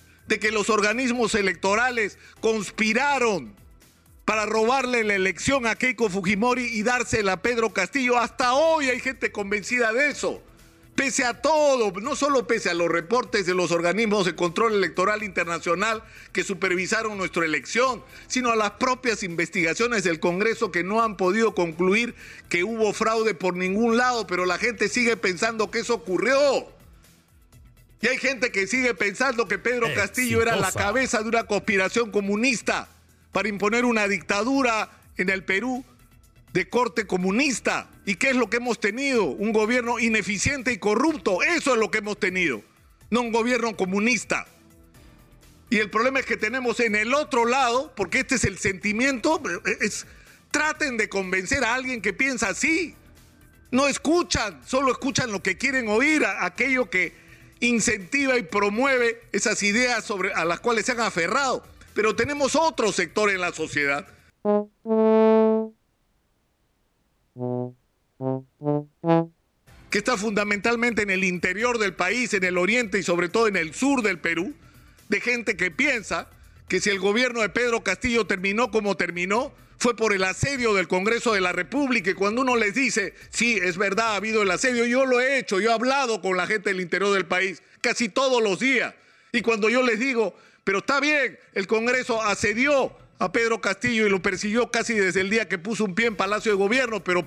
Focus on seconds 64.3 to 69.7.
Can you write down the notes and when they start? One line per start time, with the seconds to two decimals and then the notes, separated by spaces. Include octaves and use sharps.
64.45 G#3
64.87 A3
67.38 B2
68.21 C3
68.63 D3
69.05 E3